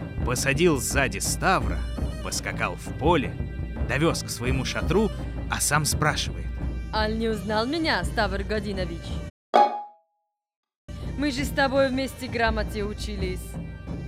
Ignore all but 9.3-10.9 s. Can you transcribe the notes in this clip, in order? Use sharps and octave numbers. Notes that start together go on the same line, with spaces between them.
E5 F#5 G#5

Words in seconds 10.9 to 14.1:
Мы же с тобой вместе грамоте учились.